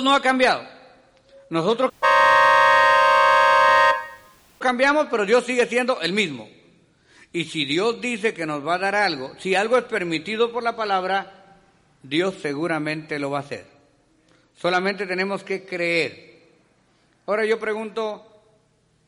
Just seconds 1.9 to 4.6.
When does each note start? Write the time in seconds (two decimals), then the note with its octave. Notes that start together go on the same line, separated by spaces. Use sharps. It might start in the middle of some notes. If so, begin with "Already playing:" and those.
2.03 C5 C#5 D#5 A#5 C#6